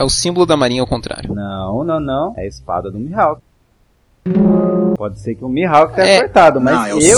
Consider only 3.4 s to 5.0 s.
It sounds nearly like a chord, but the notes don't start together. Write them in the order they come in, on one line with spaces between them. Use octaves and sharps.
F#3 F3 G#3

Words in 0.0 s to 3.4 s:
É o símbolo da marinha ao contrário. Não, não, não. É a espada do Mihawk.